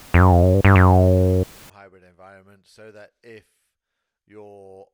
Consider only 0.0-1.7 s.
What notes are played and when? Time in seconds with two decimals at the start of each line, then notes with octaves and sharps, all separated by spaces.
0.14 F2
0.21 F#2
0.32 F2
0.43 F#2
0.54 G2
0.65 G2
0.76 F#2